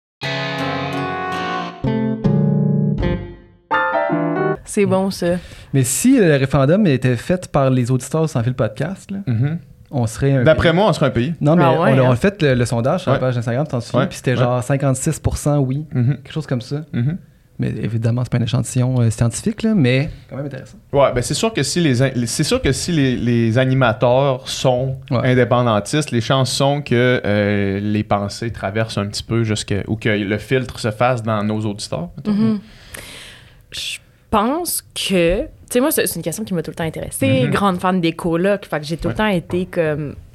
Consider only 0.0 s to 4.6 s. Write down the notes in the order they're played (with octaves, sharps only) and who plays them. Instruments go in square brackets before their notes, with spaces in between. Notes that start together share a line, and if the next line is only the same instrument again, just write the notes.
[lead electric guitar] C#3 [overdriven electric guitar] G#4 E5 [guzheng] B4 C5
[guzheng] F#2 G3 F5 [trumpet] C4
[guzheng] F#2 F4 [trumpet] F#4
[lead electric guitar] F3 D4 [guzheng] A#3 C4 F4
[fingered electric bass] C3 A3
A#2 D3 F#3 G#3
G1 C2 F3
[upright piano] C5 A5 D6 D#6 F6 A6
D5 E5 G5 A#5
E3 D4 F4
D#3 G3 F#4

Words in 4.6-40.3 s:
C'est bon, ça. mais si le référendum était fait par les auditeurs sans fil podcast, là, Mhm. on serait un D'après pays- moi, on serait un pays. Non, mais Ah ouais, on, a- on hein? a fait le, le sondage sur la Ouais. page Instagram, t'en souviens, puis c'était Ouais. genre 56% oui, Mhm. quelque chose comme ça. Mhm. Mais évidemment, c'est pas un échantillon euh, scientifique, là, mais quand même intéressant. Ouais, ben c'est sûr que si les c'est sûr que si les, les animateurs sont Ouais. indépendantistes, les chances sont que euh, les pensées traversent un petit peu jusque ou que le filtre se fasse dans nos auditeurs. Mhm. Je pense que. Tu sais, moi, c'est une question qui m'a tout le temps intéressée. Mhm. Grande fan des colocs. Fait que j'ai tout Ouais. le temps été comme